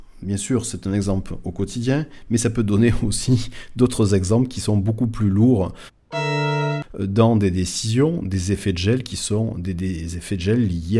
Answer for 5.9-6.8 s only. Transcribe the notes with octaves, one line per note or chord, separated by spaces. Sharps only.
D3 A#4 E5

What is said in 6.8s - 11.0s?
euh, dans des décisions, des effets de gel qui sont des, effets de gel liés